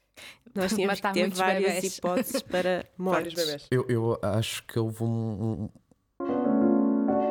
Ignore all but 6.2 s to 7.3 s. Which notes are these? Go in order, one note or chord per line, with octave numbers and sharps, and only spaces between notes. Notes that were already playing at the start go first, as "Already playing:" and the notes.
Already playing: C#4 F4
B3 D4
A3 C#4
C#4 F4
D4 F#4